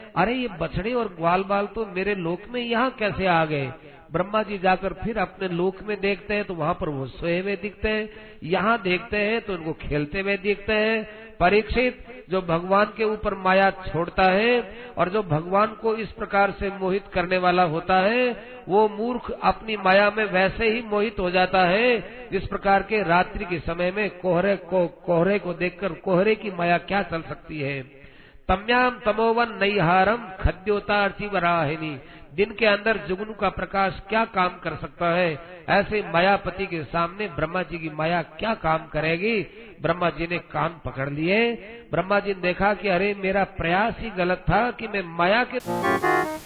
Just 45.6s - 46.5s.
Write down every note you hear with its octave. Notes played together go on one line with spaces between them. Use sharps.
A#2 F3
F#2 A2 F4 G4 C#6
D#3 F4 F#4 G#4
D#4